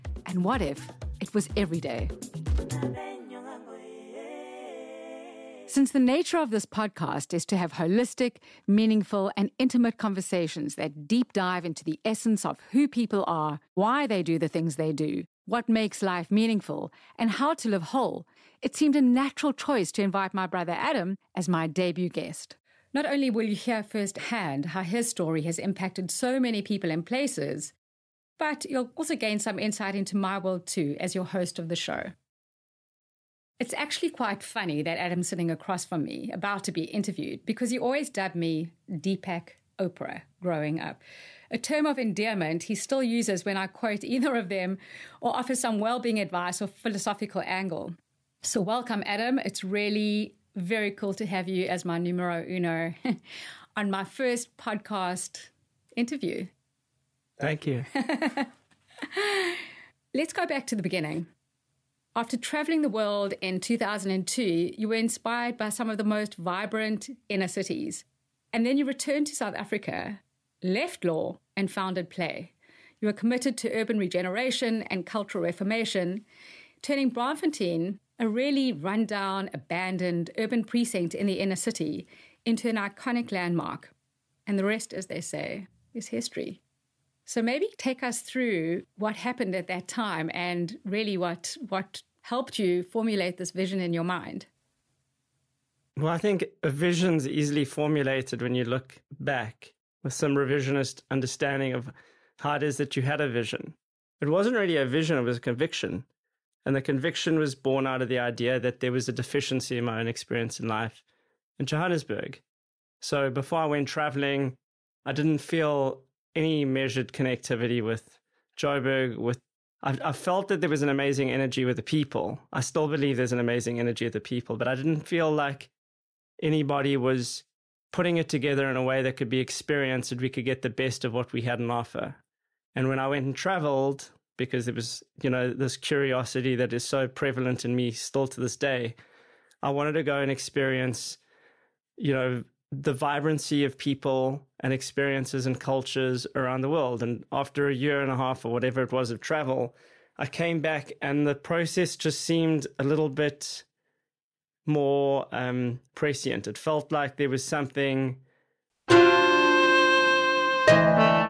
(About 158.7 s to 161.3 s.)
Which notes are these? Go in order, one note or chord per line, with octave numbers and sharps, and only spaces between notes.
D4 F4 F#4 C5
D2 E3 D#5
A3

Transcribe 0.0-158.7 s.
And what if it was every day? Since the nature of this podcast is to have holistic, meaningful, and intimate conversations that deep dive into the essence of who people are, why they do the things they do, what makes life meaningful, and how to live whole, it seemed a natural choice to invite my brother Adam as my debut guest. Not only will you hear firsthand how his story has impacted so many people and places, but you'll also gain some insight into my world too as your host of the show. It's actually quite funny that Adam's sitting across from me, about to be interviewed, because he always dubbed me Deepak Oprah growing up. A term of endearment he still uses when I quote either of them or offer some well being advice or philosophical angle. So, welcome, Adam. It's really very cool to have you as my numero uno on my first podcast interview. Thank you. Let's go back to the beginning. After traveling the world in 2002, you were inspired by some of the most vibrant inner cities. And then you returned to South Africa, left law, and founded Play. You were committed to urban regeneration and cultural reformation, turning Braamfontein a really rundown, abandoned urban precinct in the inner city into an iconic landmark. And the rest, as they say, is history. So maybe take us through what happened at that time and really what, what helped you formulate this vision in your mind. Well, I think a vision's easily formulated when you look back with some revisionist understanding of how it is that you had a vision. It wasn't really a vision, it was a conviction. And the conviction was born out of the idea that there was a deficiency in my own experience in life in Johannesburg. So before I went traveling, I didn't feel any measured connectivity with Joburg, with I, felt that there was an amazing energy with the people. I still believe there's an amazing energy with the people, but I didn't feel like anybody was putting it together in a way that could be experienced and we could get the best of what we had on offer. And when I went and traveled, because it was, you know, this curiosity that is so prevalent in me still to this day. I wanted to go and experience, you know, the vibrancy of people and experiences and cultures around the world. And after a year and a half or whatever it was of travel, I came back and the process just seemed a little bit more um, prescient. It felt like there was something